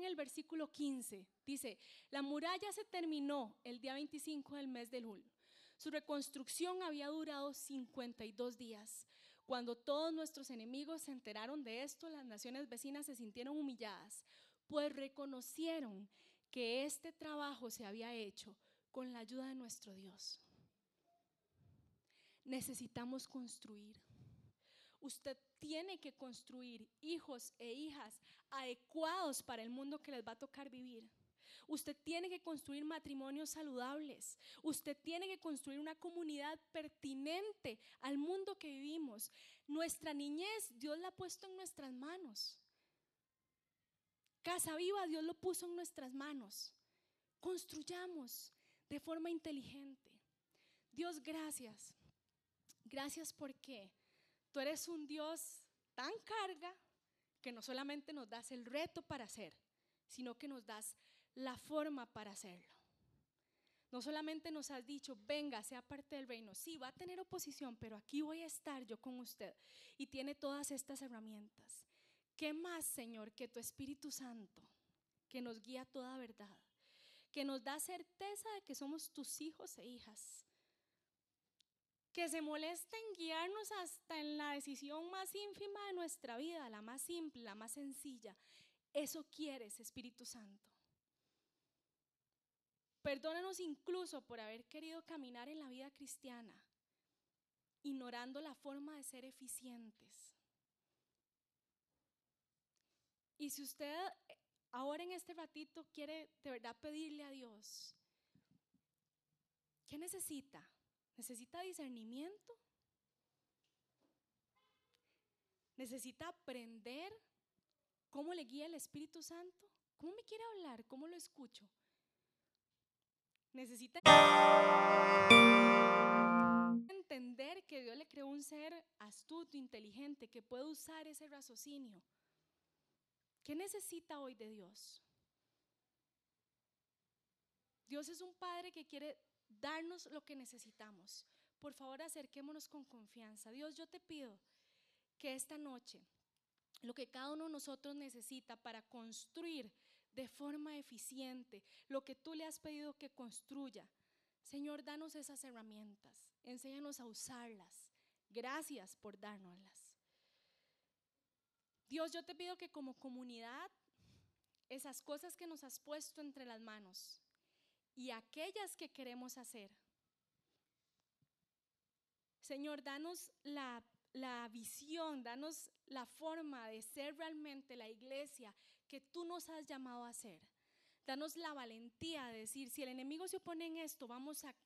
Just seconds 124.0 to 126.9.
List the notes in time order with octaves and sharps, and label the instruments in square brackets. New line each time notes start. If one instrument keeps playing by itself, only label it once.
[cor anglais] F3 [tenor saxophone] G3 [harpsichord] D4 D#4 [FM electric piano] D#5 G5 A5
[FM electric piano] A#3 [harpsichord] D6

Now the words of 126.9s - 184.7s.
entender que Dios le creó un ser astuto, inteligente, que puede usar ese raciocinio. ¿Qué necesita hoy de Dios? Dios es un Padre que quiere darnos lo que necesitamos. Por favor, acerquémonos con confianza. Dios, yo te pido que esta noche, lo que cada uno de nosotros necesita para construir de forma eficiente lo que tú le has pedido que construya, Señor, danos esas herramientas, enséñanos a usarlas. Gracias por dárnoslas. Dios, yo te pido que como comunidad, esas cosas que nos has puesto entre las manos y aquellas que queremos hacer, Señor, danos la, la visión, danos la forma de ser realmente la iglesia que tú nos has llamado a ser. Danos la valentía de decir, si el enemigo se opone en esto, vamos a,